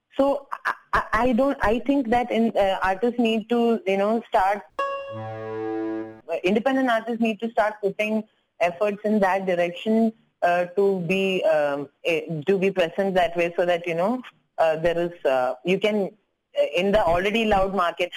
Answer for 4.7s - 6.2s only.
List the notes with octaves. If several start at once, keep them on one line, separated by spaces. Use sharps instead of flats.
C#5
A2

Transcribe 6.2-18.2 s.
Uh, independent artists need to start putting efforts in that direction uh, to be um, eh, to be present that way, so that you know there is uh, you can uh, in the already loud market.